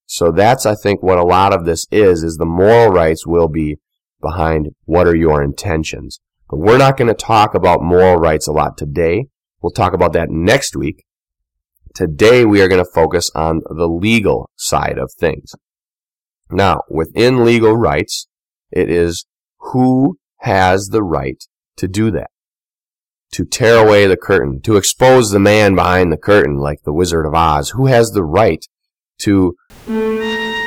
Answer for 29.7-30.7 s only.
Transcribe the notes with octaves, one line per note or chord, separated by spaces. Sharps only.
A3
A#5